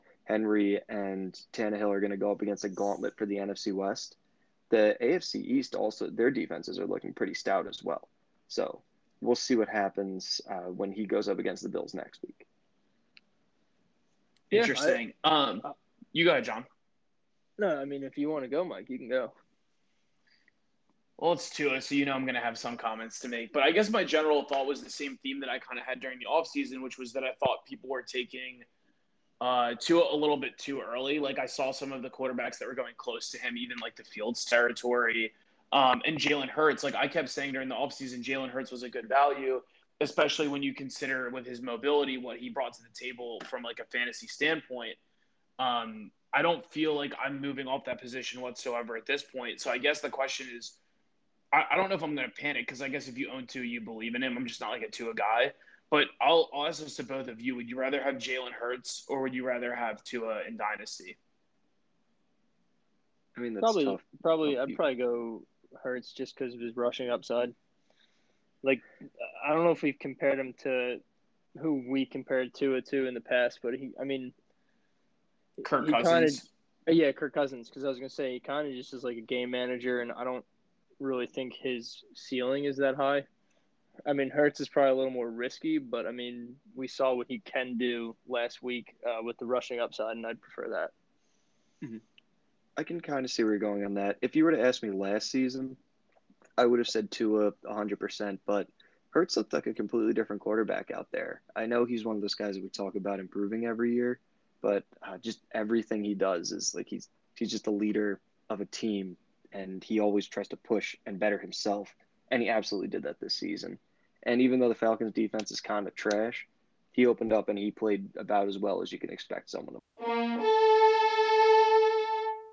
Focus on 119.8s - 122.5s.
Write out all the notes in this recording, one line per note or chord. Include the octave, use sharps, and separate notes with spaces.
A#3
A4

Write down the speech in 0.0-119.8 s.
Henry and Tannehill are going to go up against a gauntlet for the NFC West, the AFC East also their defenses are looking pretty stout as well. So we'll see what happens uh, when he goes up against the Bills next week. Yeah, Interesting. um, you go ahead, John. No, I mean if you want to go, Mike, you can go. Well, it's Tua, so you know I'm going to have some comments to make. But I guess my general thought was the same theme that I kind of had during the offseason, which was that I thought people were taking uh, Tua a little bit too early. Like I saw some of the quarterbacks that were going close to him, even like the Fields territory. Um, and Jalen Hurts, like I kept saying during the offseason, Jalen Hurts was a good value, especially when you consider with his mobility what he brought to the table from like a fantasy standpoint. Um, I don't feel like I'm moving off that position whatsoever at this point. So I guess the question is I, I don't know if I'm going to panic because I guess if you own Tua, you believe in him. I'm just not like a Tua guy. But I'll, I'll ask this to both of you: Would you rather have Jalen Hurts or would you rather have Tua in Dynasty? I mean, that's probably, tough. probably, Tough. I'd probably go Hurts just because of his rushing upside. Like, I don't know if we've compared him to who we compared Tua to in the past, but he, I mean, Kirk he kinda- Cousins. yeah, Kirk Cousins, because I was gonna say he kind of just is like a game manager, and I don't really think his ceiling is that high. I mean, Hurts is probably a little more risky, but I mean, we saw what he can do last week uh, with the rushing upside, and I'd prefer that. I can kind of see where you're going on that. If you were to ask me last season, I would have said Tua 100%, but Hurts looked like a completely different quarterback out there. I know he's one of those guys that we talk about improving every year, but uh, just everything he does is like he's he's just a leader of a team, and he always tries to push and better himself, and he absolutely did that this season. And even though the Falcons' defense is kind of trash, he opened up and he played about as well as you can expect someone to